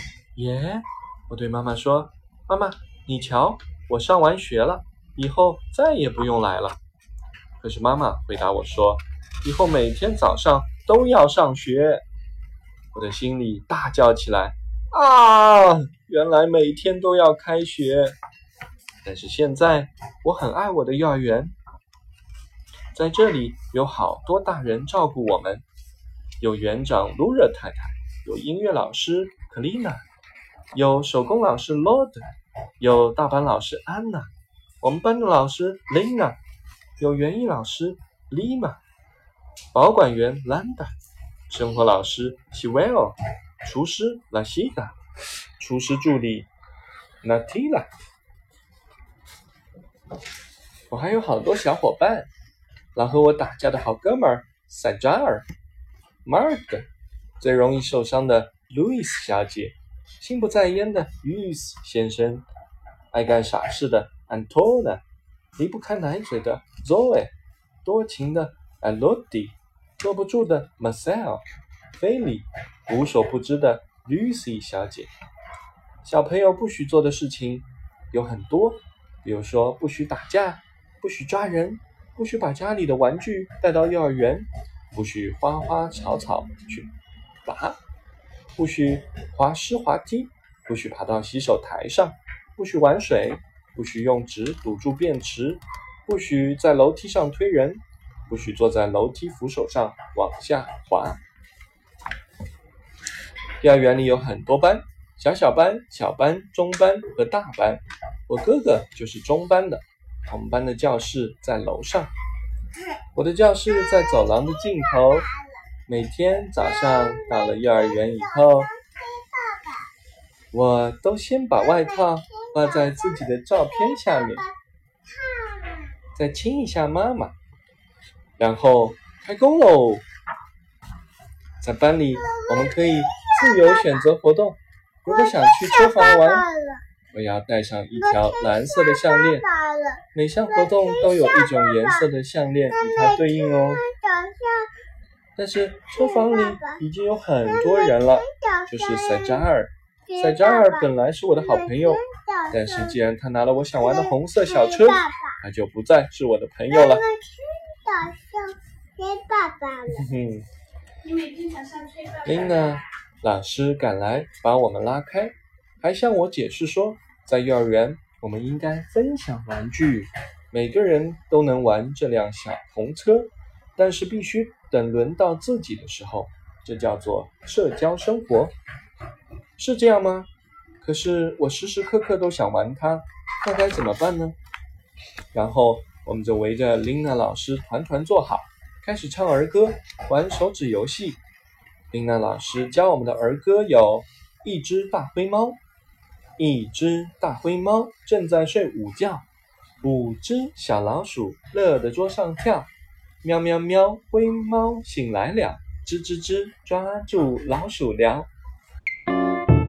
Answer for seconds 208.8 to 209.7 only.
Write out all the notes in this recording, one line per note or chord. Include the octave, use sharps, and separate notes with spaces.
C7
F#2 F4 D5
A#1 E2 B2 D3 E3 A4